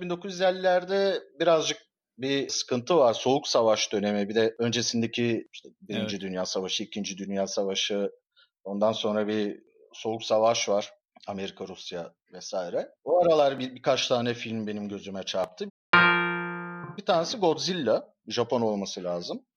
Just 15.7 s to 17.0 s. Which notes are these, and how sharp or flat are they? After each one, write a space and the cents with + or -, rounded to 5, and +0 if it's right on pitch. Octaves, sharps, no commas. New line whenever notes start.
F3 -5 A#4 +0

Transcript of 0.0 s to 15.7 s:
1950'lerde birazcık bir sıkıntı var. Soğuk Savaş dönemi bir de öncesindeki işte Birinci evet. Dünya Savaşı, İkinci Dünya Savaşı ondan sonra bir Soğuk Savaş var. Amerika, Rusya vesaire. O aralar bir, birkaç tane film benim gözüme çarptı.